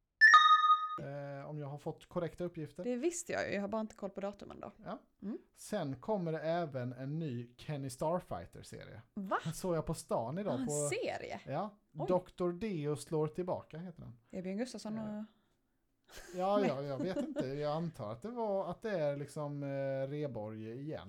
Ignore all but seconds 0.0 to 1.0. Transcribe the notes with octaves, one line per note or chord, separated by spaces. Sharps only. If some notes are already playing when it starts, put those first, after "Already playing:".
A6
A#6
D#6